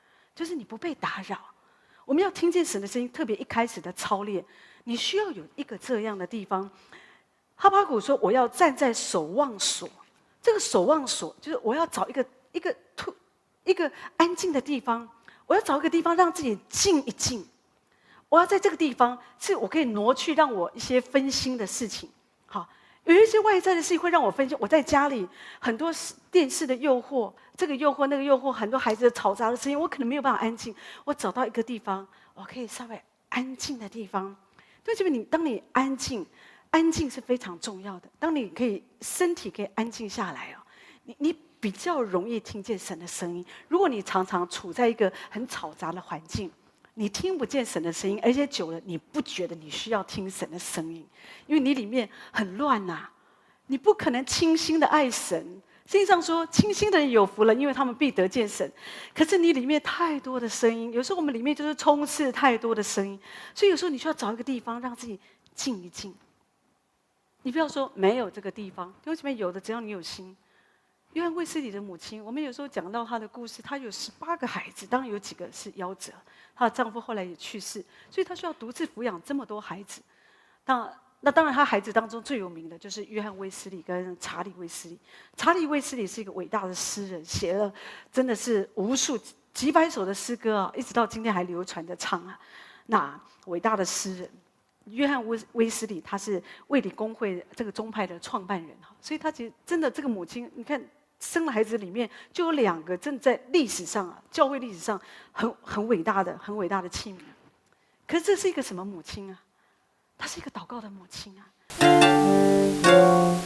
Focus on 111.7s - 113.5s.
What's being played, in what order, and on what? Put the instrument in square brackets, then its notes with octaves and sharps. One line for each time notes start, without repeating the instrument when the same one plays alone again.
[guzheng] D3 F5 [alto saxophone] F4
[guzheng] G4 F5 A5
[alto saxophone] G3
[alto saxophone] F3 [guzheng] F#4 C#5 F5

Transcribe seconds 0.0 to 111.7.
就是你不被打扰。我们要听见神的声音，特别一开始的操练，你需要有一个这样的地方。哈巴谷说：“我要站在守望所。”这个守望所就是我要找一个一个突一个安静的地方，我要找一个地方让自己静一静。我要在这个地方，是我可以挪去让我一些分心的事情。好，有一些外在的事情会让我分心。我在家里很多电视的诱惑，这个诱惑那个诱惑，很多孩子的嘈杂的声音，我可能没有办法安静。我找到一个地方，我可以稍微安静的地方。对，这边你当你安静，安静是非常重要的。当你可以身体可以安静下来哦，你你比较容易听见神的声音。如果你常常处在一个很嘈杂的环境。你听不见神的声音，而且久了，你不觉得你需要听神的声音，因为你里面很乱呐、你不可能清心的爱神。圣经上说，清心的人有福了，因为他们必得见神。可是你里面太多的声音，有时候我们里面就是充斥太多的声音，所以有时候你需要找一个地方让自己静一静。你不要说没有这个地方，因为这边有的，只要你有心。约翰卫斯理的母亲，我们有时候讲到她的故事，她有十八个孩子，当然有几个是夭折，她的丈夫后来也去世，所以她需要独自抚养这么多孩子。那那当然，她孩子当中最有名的就是约翰卫斯理跟查理卫斯理。查理卫斯理是一个伟大的诗人，写了真的是无数几百首的诗歌啊，一直到今天还流传着唱啊。那伟大的诗人约翰威威斯理，他是卫理公会这个宗派的创办人哈，所以他其实真的这个母亲，你看。生了孩子里面就有两个，正在历史上啊，教会历史上很很伟大的、很伟大的器皿。可是这是一个什么母亲啊？她是一个祷告的母亲啊！